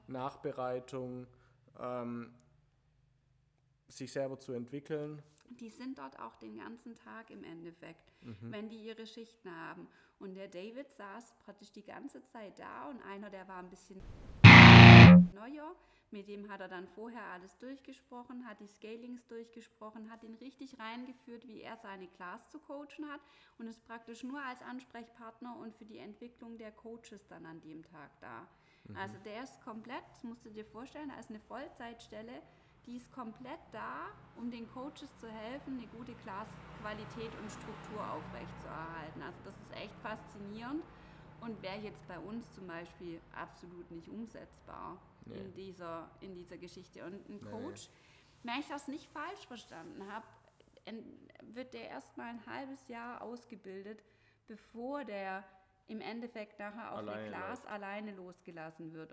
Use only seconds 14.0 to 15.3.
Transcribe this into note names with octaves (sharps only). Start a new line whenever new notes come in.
F2 A#2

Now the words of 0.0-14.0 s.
Nachbereitung ähm, sich selber zu entwickeln. Die sind dort auch den ganzen Tag im Endeffekt, mhm. wenn die ihre Schichten haben. Und der David saß praktisch die ganze Zeit da und einer, der war ein bisschen